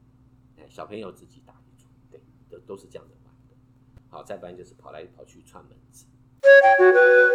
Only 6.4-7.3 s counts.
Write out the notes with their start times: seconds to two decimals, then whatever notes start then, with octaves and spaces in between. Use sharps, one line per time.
6.45 C#5
6.63 G5
6.79 F#4
6.94 B4